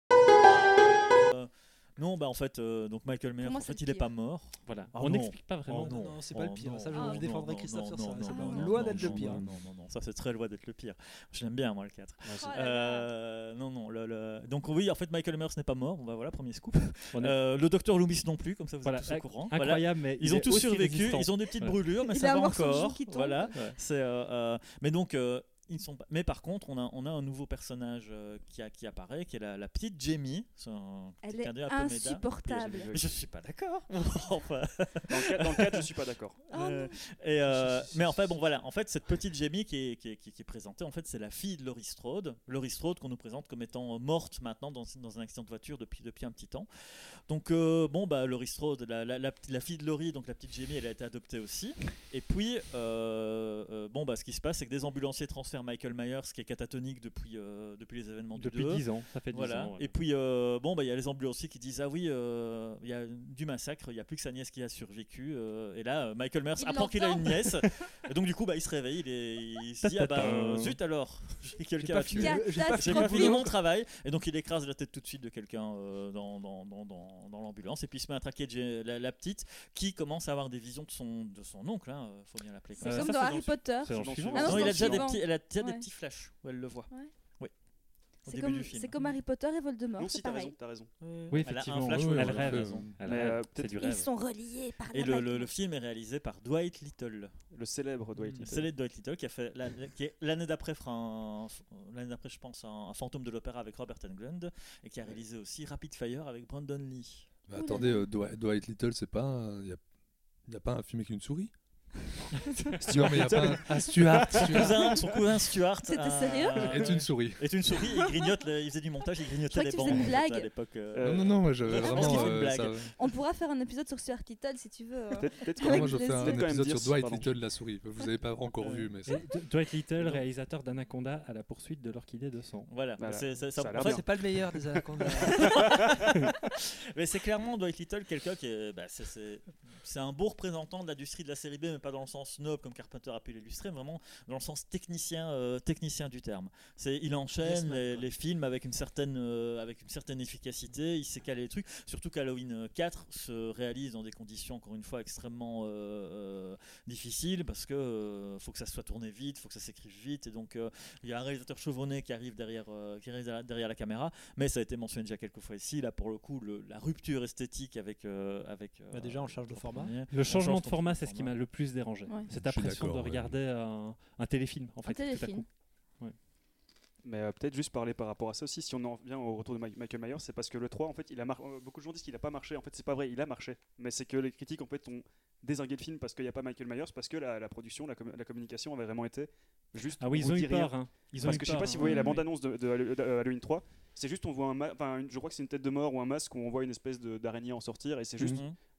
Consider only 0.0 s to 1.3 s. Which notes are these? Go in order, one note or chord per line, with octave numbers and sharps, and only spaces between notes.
B4
G#4
G4
G#4
B4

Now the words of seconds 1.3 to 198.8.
C'est, non, bah en fait, euh, donc Michael Myers, moi, en c'est fait, le il est pire. pas mort. Voilà. Ah on non. n'explique pas vraiment. Oh Non, non. c'est pas le Oh pire. non. Ça, je, Ah, non, défendrai non, Christophe non, sur ça. non, C'est non, pas- non, loin non, d'être le non, pire. Non, non, non, non, ça c'est très loin d'être le pire. Je l'aime bien, moi, le 4. Oh là là. Euh, non, non, le, le- donc oui, en fait, Michael Myers n'est pas mort. Bah voilà, premier scoop. On est- Euh, le docteur Loomis non plus, comme ça vous Voilà, êtes tous au courant. Incroyable, Voilà. mais Ils il ont est tous aussi survécu, résistant. ils ont des petites Voilà. brûlures, mais Il ça a un va morceau de encore. joue qui tombe. Voilà. C'est, euh, euh, mais donc, euh, ils ne sont pas. Mais par contre, on a, on a un nouveau personnage euh, qui, a, qui apparaît, qui est la, la petite Jamie. Un petit Elle est insupportable. Mais je suis pas d'accord. enfin, Dans le 4, dans le 4, je suis pas d'accord. Oh euh, et euh, mais enfin bon voilà, en fait cette petite Jamie qui est, qui est, qui est- qui est présentée, en fait c'est la fille de Laurie Strode. Laurie Strode qu'on nous présente comme étant morte maintenant dans, dans un accident de voiture depuis, depuis un petit temps. Donc euh, bon bah Laurie Strode, la, la, la, la fille de Laurie, donc la petite Jamie, elle a été adoptée aussi. Et puis euh, euh, bon bah ce qui se passe c'est que des ambulanciers transfèrent Michael Myers qui est catatonique depuis, euh, depuis les événements du Depuis 2. 10 ans, ça fait 10 Voilà. ans. ouais. Et puis, euh, bon, bah, il y a les ambulanciers qui disent Ah oui, euh, il y a du massacre, il n'y a plus que sa nièce qui a survécu. euh, et là, Michael Myers Il apprend qu'il a une nièce. et donc, du coup, bah, il se réveille, il, est, il se dit Ah bah, euh, zut alors, j'ai quelqu'un pas à tuer. fini. J'ai pas fini. mon travail. Et donc, il écrase la tête tout de suite de quelqu'un euh, dans, dans, dans, dans, dans l'ambulance. Et puis, il se met à traquer la, la petite qui commence à avoir des visions de son, de son oncle, hein, faut bien l'appeler comme C'est ça. comme ça, dans c'est Harry Potter. Ah non, Non, il a déjà, des petits, elle a déjà des Ouais. petits flashs où elle le voit. Ouais. Oui. C'est comme, Harry Potter et Voldemort. Non, c'est si, t'as pareil. raison, t'as raison. Oui, Elle a un effectivement. flash oui, où elle elle a rêve. Elle rêve. euh, Ils sont reliés par Et la le, le, le film est réalisé par Dwight Little. Le célèbre Dwight Le Little. célèbre Dwight Little qui a fait l'année d'après l'année d'après je pense un, fantôme de l'opéra avec Robert Englund et qui a réalisé aussi Rapid Fire avec Brandon Lee. Mais là attendez, euh, Dwight, Little, c'est pas. Il n'y a, y a pas un film avec une souris? Non, mais il n'y a pas un. Ah, Stuart, Son Stuart cousin, son cousin Stuart C'était euh, sérieux est une souris. est une souris, il grignote, le- il faisait du montage, il grignotait Je les que tu faisais une en fait, blague. à l'époque. euh, non, non, non, moi j'avais je pense vraiment. fait une euh, blague. ça- On pourra faire un épisode sur Stuart Little si tu veux. euh. Peut-être peut-être moi je fais un plaisir. Peut-être quand même épisode dire sur Dwight pardon. Little, la souris. Vous n'avez pas encore vu, mais Et ça. D- Dwight Little, réalisateur d'Anaconda à la poursuite de l'orchidée de sang. Voilà, Voilà. C'est- c'est- Ça a en l'air fait, bien. C'est pas le meilleur des anacondas. Mais c'est clairement Dwight Little, quelqu'un qui est, bah, c'est, c'est- c'est un beau représentant de l'industrie de la série B, mais pas dans le sens snob comme Carpenter a pu l'illustrer, mais vraiment dans le sens technicien, euh, technicien du terme. C'est, il enchaîne les, films avec une certaine, euh, avec une certaine efficacité, il sait caler les trucs. Surtout qu'Halloween 4 se réalise dans des conditions encore une fois extrêmement euh, euh, difficiles parce que euh, faut que ça soit tourné vite, faut que ça s'écrive vite, et donc euh, il y a un réalisateur chevronné qui arrive derrière, euh, qui arrive derrière- la caméra. Mais ça a été mentionné déjà quelques fois ici. Là, pour le coup, le- la rupture esthétique avec. euh, avec euh, Bah, déjà, on change de format. premier. Le changement change de format, c'est ce qui m'a le plus dérangé. Ouais. Cette impression de ouais. regarder un, un téléfilm, en fait, Un tout à téléfilm. coup. Mais euh, peut-être juste parler par rapport à ça aussi, si on en vient au retour de Michael Myers, c'est parce que le 3, en fait, il a mar- euh, beaucoup de gens disent qu'il a pas marché. En fait, c'est pas vrai, il a marché. Mais c'est que les critiques, en fait, ont désingué le film parce qu'il n'y a pas Michael Myers, parce que la, la production, la, com- la communication avait vraiment été juste. Ah oui, ils on ont dit eu peur. hein. Ils ont Parce eu que je sais peur, pas si vous hein. voyez la Oui, bande-annonce de, de Hallo- de Halloween 3, c'est juste on voit un enfin je crois que c'est une tête de mort ou un masque où on voit une espèce d'araignée en sortir et c'est juste Mhm.